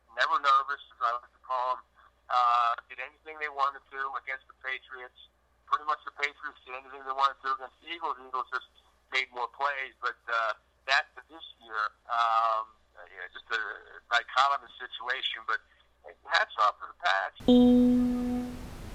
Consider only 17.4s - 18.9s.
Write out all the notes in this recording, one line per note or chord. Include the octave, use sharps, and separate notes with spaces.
B3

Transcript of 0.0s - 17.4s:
never nervous, as I like to call him. Uh, did anything they wanted to against the Patriots. Pretty much the Patriots did anything they wanted to against the Eagles. The Eagles just made more plays, but uh, that to this year, um, yeah, just a dichotomous situation. But hats off to the Pats.